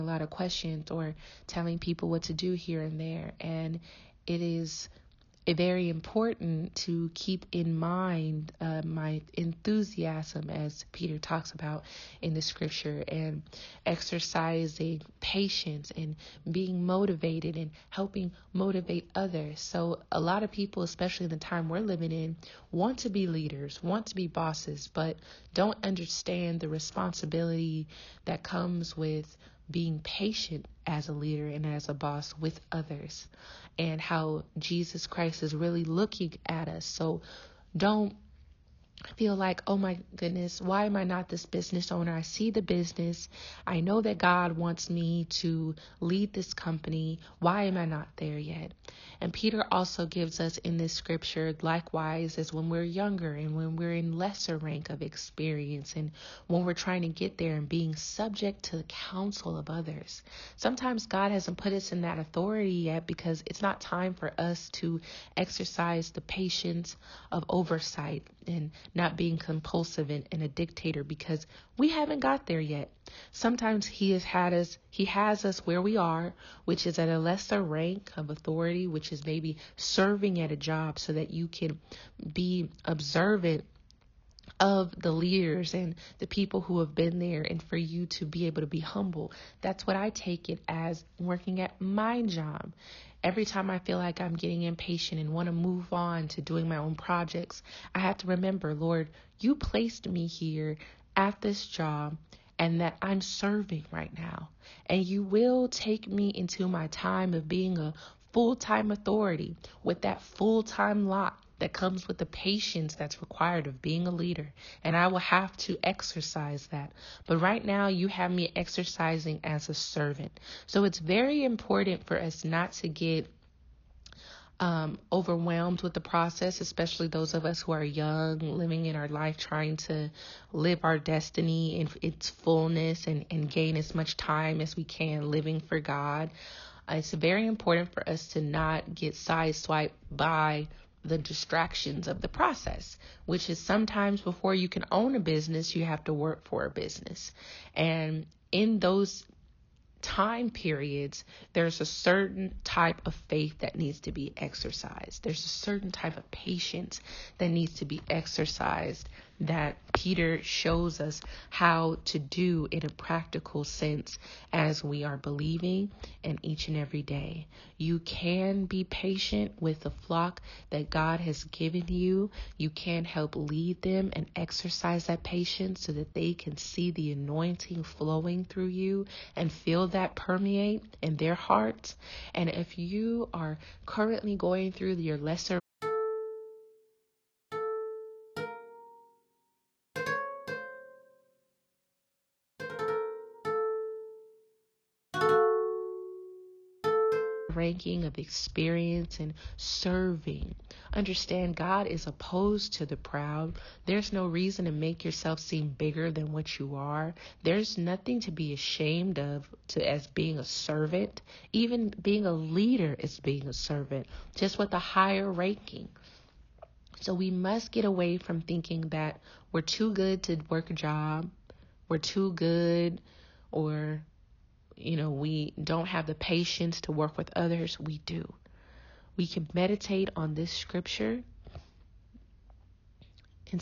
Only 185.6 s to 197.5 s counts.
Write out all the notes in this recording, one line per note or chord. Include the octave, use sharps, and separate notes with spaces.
A4
A4
A#4
C5
C#5
C5
C5
A#4
A4
A#4
A4
F#4
A4
F#4
A4
C5